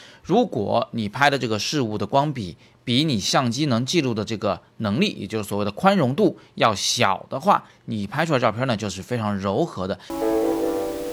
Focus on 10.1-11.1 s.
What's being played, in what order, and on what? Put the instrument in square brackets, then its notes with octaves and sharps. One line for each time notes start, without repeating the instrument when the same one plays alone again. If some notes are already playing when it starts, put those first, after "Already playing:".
Already playing: [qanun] C#4 E4
[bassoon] A2
G2
G2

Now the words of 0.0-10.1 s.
如果你拍的这个事物的光比比你相机能记录的这个能力，也就是所谓的宽容度要小的话，你拍出来照片呢就是非常柔和的。